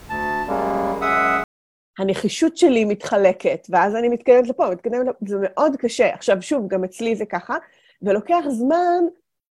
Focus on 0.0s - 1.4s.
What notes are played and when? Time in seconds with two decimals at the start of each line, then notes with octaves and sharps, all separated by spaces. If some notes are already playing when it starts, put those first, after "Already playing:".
0.09 D2 A5
0.47 F#2 G3 G#3 A#3
1.01 F#2 G#3 E5 F#5 D#6 E6